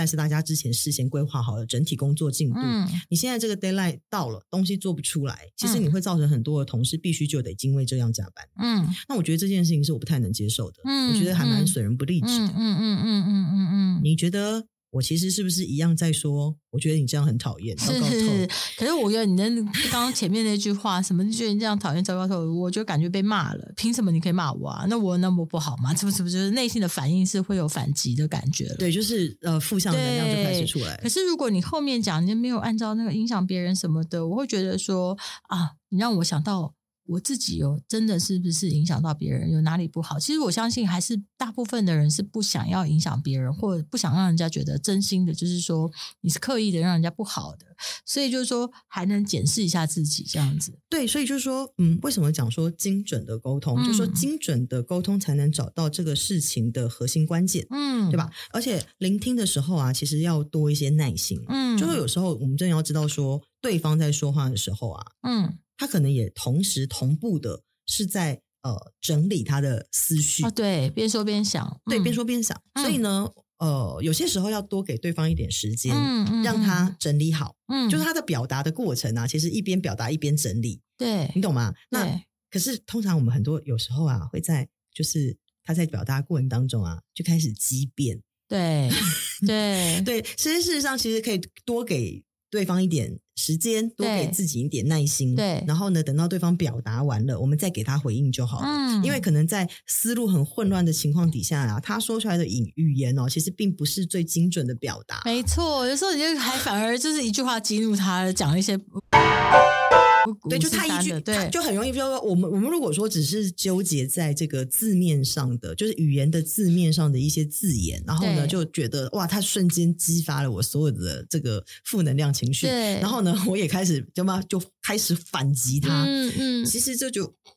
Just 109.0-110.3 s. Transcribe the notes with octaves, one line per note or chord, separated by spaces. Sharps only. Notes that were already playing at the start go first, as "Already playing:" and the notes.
F#1 C2 A2 A#5 B5 C#7
C5 D5 F#5 G5 C6
B4 C5 E5 A5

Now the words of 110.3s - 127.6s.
对，就他一句，对，就很容易就说我们我们如果说只是纠结在这个字面上的，就是语言的字面上的一些字眼，然后呢就觉得哇，他瞬间激发了我所有的这个负能量情绪，对，然后呢，我也开始就嘛就。开始反击他，嗯嗯，其实这就